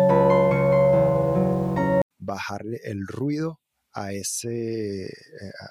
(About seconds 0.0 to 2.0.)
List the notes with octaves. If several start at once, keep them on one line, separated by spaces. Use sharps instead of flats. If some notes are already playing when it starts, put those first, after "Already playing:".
Already playing: C#3 F#3 A5
C#2 B5
C6
C#3 C#6
C6
E2
F#3
C#4 A#5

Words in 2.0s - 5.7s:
bajarle el ruido a ese, eh,